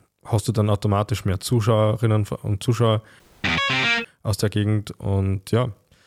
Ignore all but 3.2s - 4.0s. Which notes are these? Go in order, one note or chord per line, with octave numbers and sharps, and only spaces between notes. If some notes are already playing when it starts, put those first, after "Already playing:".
E2 G2
C#5
C3 C4
A#3